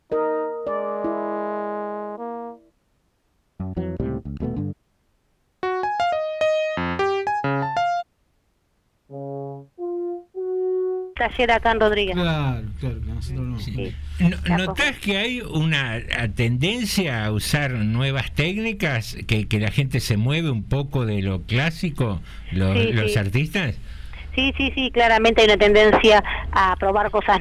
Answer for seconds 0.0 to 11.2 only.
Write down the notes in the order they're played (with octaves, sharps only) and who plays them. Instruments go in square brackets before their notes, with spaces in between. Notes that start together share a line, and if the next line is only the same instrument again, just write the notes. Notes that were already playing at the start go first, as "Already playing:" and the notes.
[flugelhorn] D#4 [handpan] A#4 D#5
[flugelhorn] G#3 [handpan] D5
[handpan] E4
[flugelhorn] A#3
[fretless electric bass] F#2
F2 E3 F#3
C#2 A2 C3 G3
C#2
D#1 B2 A3 B3
G2 D3
[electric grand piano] F#4
G#5
F5
D#5
D#5
F2
G4
G#5
C#3
A5
F5
[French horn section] C#3
F4
F#4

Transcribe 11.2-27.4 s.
taller acá en Rodríguez. Claro, claro. No- ¿Notás que hay una a- tendencia a usar nuevas técnicas? Que, que la gente se mueve un poco de lo clásico, lo- Sí, los sí. artistas? Sí, sí, sí, claramente hay una tendencia a probar cosas